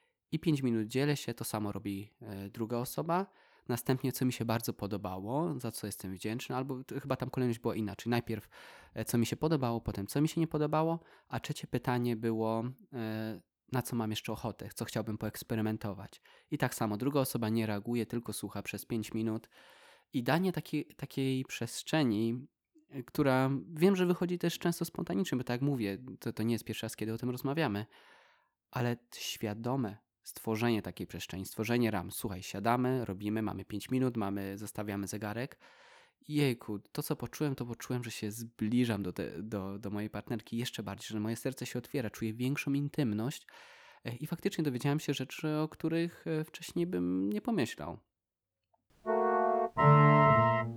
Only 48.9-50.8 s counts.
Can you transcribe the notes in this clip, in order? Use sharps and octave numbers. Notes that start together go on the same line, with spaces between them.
A3 A#3 F#4
D3 A3 E5 A#5 C6
A#2